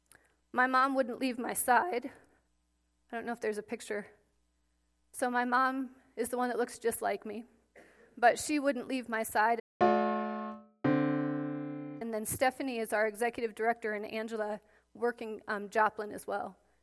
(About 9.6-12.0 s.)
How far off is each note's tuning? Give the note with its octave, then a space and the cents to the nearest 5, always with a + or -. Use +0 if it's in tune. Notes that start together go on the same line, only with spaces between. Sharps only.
A3 -35 F4 +45 D5 +0
D3 +0 C4 +0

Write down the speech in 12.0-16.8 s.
And then Stephanie is our executive director, and Angela working um, Joplin as well.